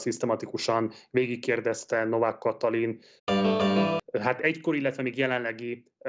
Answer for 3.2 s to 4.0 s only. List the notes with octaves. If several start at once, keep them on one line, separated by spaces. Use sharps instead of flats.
G2 D5 F5
A3
G2 D5 F5
E3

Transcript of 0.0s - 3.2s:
szisztematikusan végigkérdezte Novák Katalin,